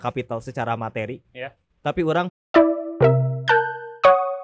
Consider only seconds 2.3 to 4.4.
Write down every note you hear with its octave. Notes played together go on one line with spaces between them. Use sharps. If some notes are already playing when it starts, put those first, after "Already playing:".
E4 D5 E5
C3 A#4 E5
A#4 A5 F#6 G6
C#5 F#5 C#6 D#6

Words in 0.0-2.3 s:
kapital, secara materi. Iya. Tapi orang